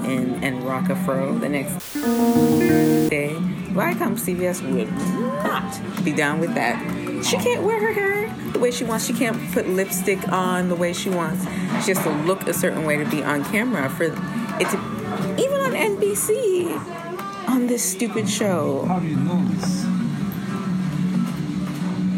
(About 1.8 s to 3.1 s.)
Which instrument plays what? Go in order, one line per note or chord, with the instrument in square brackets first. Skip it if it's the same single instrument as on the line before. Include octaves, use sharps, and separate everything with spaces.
[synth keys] D4
[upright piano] A#3 [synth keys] B3
[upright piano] A#3
[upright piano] D#3 [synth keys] B3
[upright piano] D#3
[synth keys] F4
[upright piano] D#3 [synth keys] D#4
[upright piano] A#3